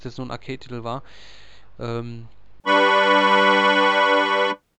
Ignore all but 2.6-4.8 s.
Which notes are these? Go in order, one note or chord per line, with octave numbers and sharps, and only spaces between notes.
G3 D4 B4 B5 C#6